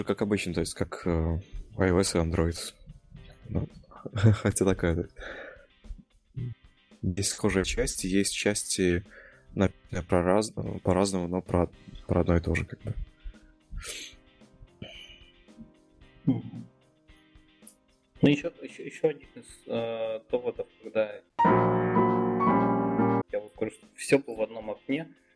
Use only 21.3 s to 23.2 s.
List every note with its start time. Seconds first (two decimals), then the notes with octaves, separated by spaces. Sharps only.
21.39 A#5
21.45 A#1 A#2 F#3 B5
21.95 A#1 A#2 F#3 B5
22.40 C#6
22.46 A#1 A#2 G3 C#4 B5
22.98 A#2 G3 A#3 C#4